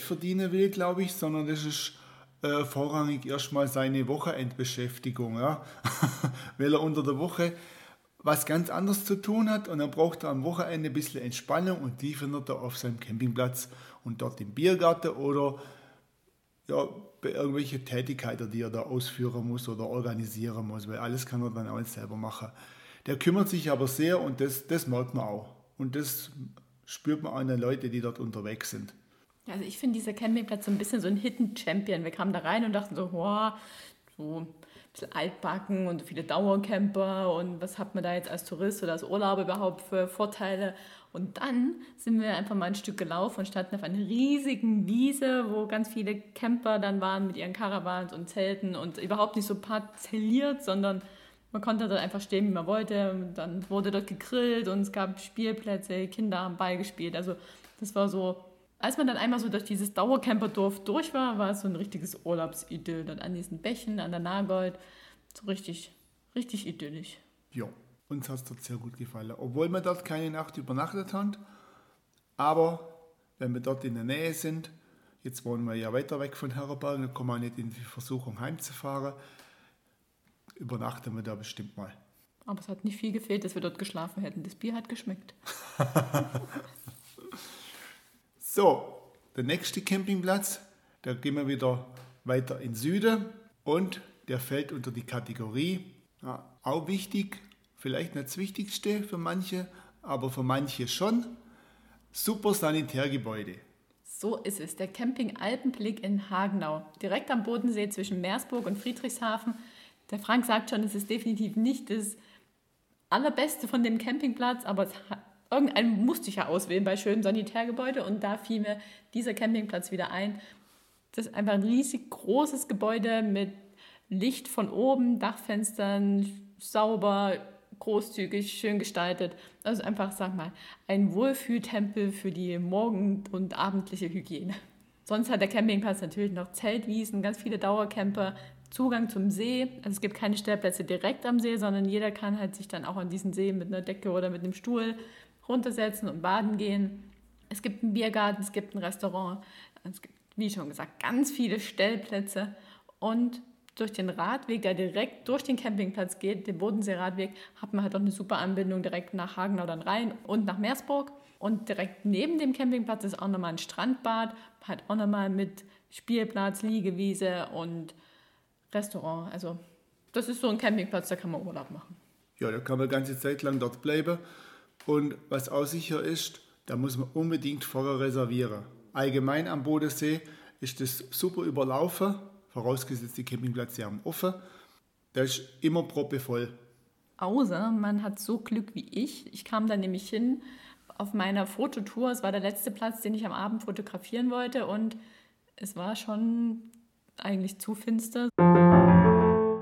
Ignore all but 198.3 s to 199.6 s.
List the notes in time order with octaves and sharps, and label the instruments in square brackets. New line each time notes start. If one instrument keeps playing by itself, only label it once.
[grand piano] F3
F3
A1
F2
A3
A3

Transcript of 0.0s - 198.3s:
verdienen will, glaube ich, sondern das ist äh, vorrangig erstmal seine Wochenendbeschäftigung, ja? weil er unter der Woche was ganz anderes zu tun hat und dann braucht er am Wochenende ein bisschen Entspannung und die findet er auf seinem Campingplatz und dort im Biergarten oder ja, bei irgendwelchen Tätigkeiten, die er da ausführen muss oder organisieren muss, weil alles kann er dann auch selber machen. Der kümmert sich aber sehr und das, das merkt man auch. Und das spürt man an den Leuten, die dort unterwegs sind. Also ich finde dieser Campingplatz so ein bisschen so ein Hidden Champion. Wir kamen da rein und dachten so, wow, so bisschen altbacken und viele Dauercamper und was hat man da jetzt als Tourist oder als Urlauber überhaupt für Vorteile? Und dann sind wir einfach mal ein Stück gelaufen und standen auf einer riesigen Wiese, wo ganz viele Camper dann waren mit ihren Caravans und Zelten und überhaupt nicht so parzelliert, sondern man konnte dort einfach stehen, wie man wollte. Dann wurde dort gegrillt und es gab Spielplätze, Kinder haben Ball gespielt. Also das war so, als man dann einmal so durch dieses Dauercamperdorf durch war, war es so ein richtiges Urlaubsidyll. Dort an diesen Bächen, an der Nagold. So richtig, richtig idyllisch. Ja, uns hat es dort sehr gut gefallen. Obwohl wir dort keine Nacht übernachtet haben. Aber wenn wir dort in der Nähe sind, jetzt wohnen wir ja weiter weg von Herberg, dann kommen wir nicht in die Versuchung heimzufahren übernachten wir da bestimmt mal. Aber es hat nicht viel gefehlt, dass wir dort geschlafen hätten. Das Bier hat geschmeckt. so, der nächste Campingplatz, da gehen wir wieder weiter in Süden und der fällt unter die Kategorie, ja, auch wichtig, vielleicht nicht das Wichtigste für manche, aber für manche schon, super Sanitärgebäude. So ist es, der Camping Alpenblick in Hagenau, direkt am Bodensee zwischen Meersburg und Friedrichshafen der Frank sagt schon, es ist definitiv nicht das allerbeste von dem Campingplatz, aber hat, irgendeinen musste ich ja auswählen bei schönen Sanitärgebäude und da fiel mir dieser Campingplatz wieder ein. Das ist einfach ein riesig großes Gebäude mit Licht von oben, Dachfenstern, sauber, großzügig, schön gestaltet. Also einfach, sag mal, ein Wohlfühltempel für die morgen- und abendliche Hygiene. Sonst hat der Campingplatz natürlich noch Zeltwiesen, ganz viele Dauercamper, Zugang zum See. Also es gibt keine Stellplätze direkt am See, sondern jeder kann halt sich dann auch an diesen See mit einer Decke oder mit einem Stuhl runtersetzen und baden gehen. Es gibt einen Biergarten, es gibt ein Restaurant, es gibt, wie schon gesagt, ganz viele Stellplätze und durch den Radweg, der direkt durch den Campingplatz geht, den Bodenseeradweg, hat man halt auch eine super Anbindung direkt nach Hagenau dann rein und nach Meersburg. Und direkt neben dem Campingplatz ist auch nochmal ein Strandbad, halt auch nochmal mit Spielplatz, Liegewiese und Restaurant. Also das ist so ein Campingplatz, da kann man Urlaub machen. Ja, da kann man ganze Zeit lang dort bleiben. Und was auch sicher ist, da muss man unbedingt vorher reservieren. Allgemein am Bodensee ist das super überlaufen vorausgesetzt die Campingplätze haben offen. Da ist immer proppevoll. Außer man hat so Glück wie ich. Ich kam da nämlich hin auf meiner Fototour. Es war der letzte Platz, den ich am Abend fotografieren wollte und es war schon eigentlich zu finster.